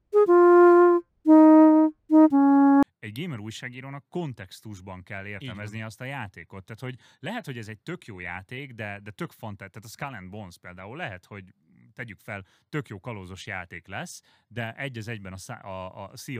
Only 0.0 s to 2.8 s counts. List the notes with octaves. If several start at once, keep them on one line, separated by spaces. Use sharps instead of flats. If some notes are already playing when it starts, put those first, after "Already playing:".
G#4
F4
D#4
D#4
C#4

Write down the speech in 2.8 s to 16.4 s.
egy gamer újságírónak kontextusban kell értelmezni azt a játékot. Tehát, hogy lehet, hogy ez egy tök jó játék, de, de tök fantát, tehát a Skull and Bones például lehet, hogy tegyük fel, tök jó kalózos játék lesz, de egy az egyben a, a, a Sea